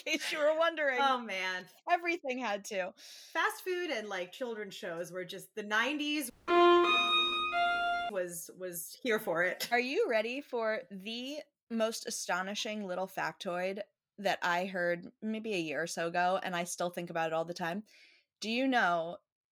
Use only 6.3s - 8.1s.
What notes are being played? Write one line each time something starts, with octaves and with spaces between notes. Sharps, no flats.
F4
D#6
F5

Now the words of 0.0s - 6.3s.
case you were wondering. oh man. Everything had to. Fast food and like children's shows were just the 90s